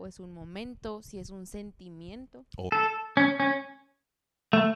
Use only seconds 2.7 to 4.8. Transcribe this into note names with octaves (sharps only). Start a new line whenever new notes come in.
A4
C#4
C#4
A3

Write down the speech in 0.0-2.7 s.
o es un momento, si es un sentimiento. O